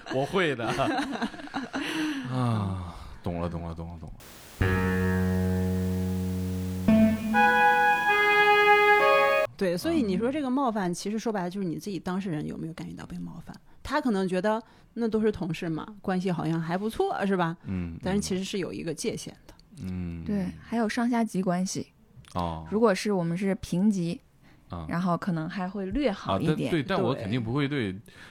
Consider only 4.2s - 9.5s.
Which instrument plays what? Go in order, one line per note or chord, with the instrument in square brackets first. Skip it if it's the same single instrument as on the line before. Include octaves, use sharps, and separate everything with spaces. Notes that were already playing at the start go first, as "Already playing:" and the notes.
[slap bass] F#2
A3
[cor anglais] B4 [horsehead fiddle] G#5
[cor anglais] G#4
[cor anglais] C#5 [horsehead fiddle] D#5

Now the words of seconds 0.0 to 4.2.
我会的。啊，懂了，懂了，懂了，懂了。